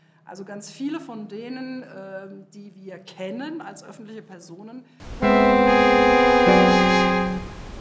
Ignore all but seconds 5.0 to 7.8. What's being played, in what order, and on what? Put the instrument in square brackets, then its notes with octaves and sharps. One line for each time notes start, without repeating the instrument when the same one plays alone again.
[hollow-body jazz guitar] G#3 [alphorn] B3 [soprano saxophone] C4 [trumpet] E5
[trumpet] G#4
[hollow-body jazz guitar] F#3 F#4 D5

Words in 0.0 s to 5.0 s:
Also ganz viele von denen, äh, die wir kennen als öffentliche Personen,